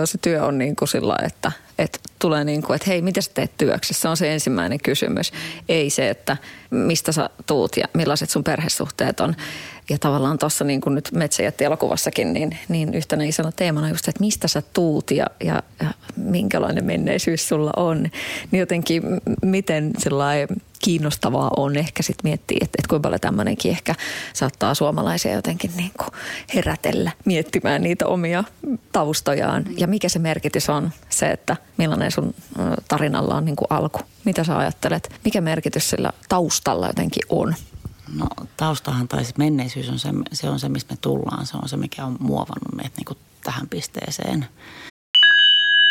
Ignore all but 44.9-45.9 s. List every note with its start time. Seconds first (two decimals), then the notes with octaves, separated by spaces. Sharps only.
45.15 F#7
45.23 G#6
45.31 G6
45.39 G7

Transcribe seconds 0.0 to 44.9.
on, se työ on niin kuin sillä, että, että tulee niin kuin, että hei, mitä sä teet työksi? Se on se ensimmäinen kysymys. Ei se, että mistä sä tuut ja millaiset sun perhesuhteet on. Ja tavallaan tuossa niin kuin nyt Metsäjätti elokuvassakin, niin, niin yhtenä isona teemana just, että mistä sä tuut ja, ja, ja minkälainen menneisyys sulla on. Niin jotenkin miten kiinnostavaa on ehkä sitten miettiä, että, että kuinka paljon tämmöinenkin ehkä saattaa suomalaisia jotenkin niin kuin herätellä miettimään niitä omia taustojaan. Ja mikä se merkitys on se, että millainen sun tarinalla on niin kuin alku. Mitä sä ajattelet? Mikä merkitys sillä taustalla jotenkin on? No taustahan tai se menneisyys on se, se on se, mistä me tullaan. Se on se, mikä on muovannut meidät niin kuin tähän pisteeseen.